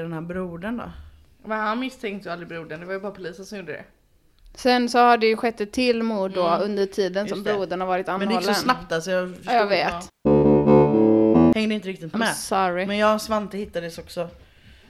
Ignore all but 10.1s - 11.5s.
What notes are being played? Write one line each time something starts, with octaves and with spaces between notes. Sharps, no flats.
D2
D2
D2
A2
E2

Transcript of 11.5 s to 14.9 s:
hängde inte riktigt I'm med. sorry. Men jag och Svante hittades också